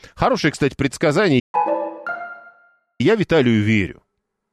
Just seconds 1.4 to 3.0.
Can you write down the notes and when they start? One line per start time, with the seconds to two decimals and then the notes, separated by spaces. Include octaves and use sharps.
1.54 B4 G#5 A5 B5
1.66 E4 C5 D5 A5
2.07 F5 F6